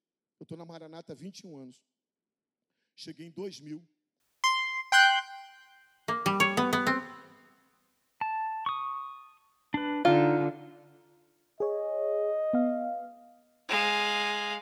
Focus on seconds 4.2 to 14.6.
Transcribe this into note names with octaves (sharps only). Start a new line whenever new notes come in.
C6
G5 C6 F#6 G6
A#3
G3
C#5
B3
B3
C4
A5
C#6 D#6
D4 B4
D3 D#4 F4
G#4 C#5 D#5
B3 F5
G#3 F5